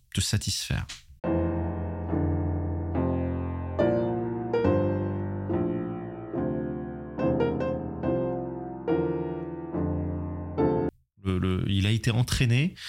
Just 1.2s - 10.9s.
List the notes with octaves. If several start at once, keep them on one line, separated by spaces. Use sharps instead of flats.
F1 E2 E3 C5
F1 E2 D3
F1 F2 C3
C2 A#2 F3 D5
A#4
G1 G2 F3 C5
A#1 A2 F3
D2 C3 F3
E1 D2 C3 E3 C5
A#4
C5
C2 C3 F3 C5
E2 D3 F3 A#4
F1 F2 D3
E1 D2 C3 F3 A4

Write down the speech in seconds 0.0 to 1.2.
te satisfaire.